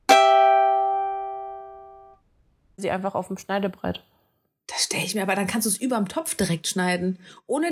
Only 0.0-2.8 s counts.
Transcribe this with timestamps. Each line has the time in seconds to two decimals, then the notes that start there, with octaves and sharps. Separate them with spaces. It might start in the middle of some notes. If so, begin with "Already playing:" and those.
0.09 G4 E5 G5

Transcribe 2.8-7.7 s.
sie einfach auf dem Schneidebrett. Das stelle ich mir, aber dann kannst du es überm Topf direkt schneiden, ohne